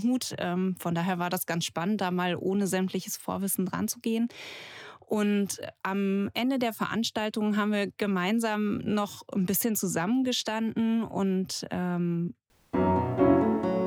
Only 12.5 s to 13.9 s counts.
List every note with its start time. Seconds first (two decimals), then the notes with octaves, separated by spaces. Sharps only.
12.73 F#2 E3
12.96 B2
13.18 C#3 F#3 C#4 E4
13.41 A3
13.63 F#3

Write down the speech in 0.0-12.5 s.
Hut. Ähm, von daher war das ganz spannend, da mal ohne sämtliches Vorwissen dran zu gehen. Und am Ende der Veranstaltung haben wir gemeinsam noch ein bisschen zusammengestanden und ähm,